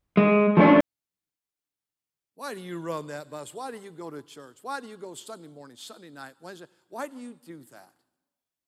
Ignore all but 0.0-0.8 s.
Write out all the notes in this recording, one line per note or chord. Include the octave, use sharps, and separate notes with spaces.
G#3
F3 A3 C#4 D4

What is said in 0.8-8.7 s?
Why do you run that bus? Why do you go to church? Why do you go Sunday morning, Sunday night, Wednesday? Why do you do that?